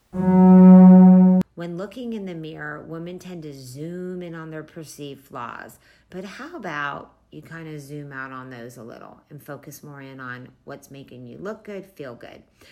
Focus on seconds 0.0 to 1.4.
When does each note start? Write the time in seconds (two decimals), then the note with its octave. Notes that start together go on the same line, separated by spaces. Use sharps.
0.14 F#3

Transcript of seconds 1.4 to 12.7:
When looking in the mirror, women tend to zoom in on their perceived flaws. But how about you kind of zoom out on those a little and focus more in on what's making you look good, feel good.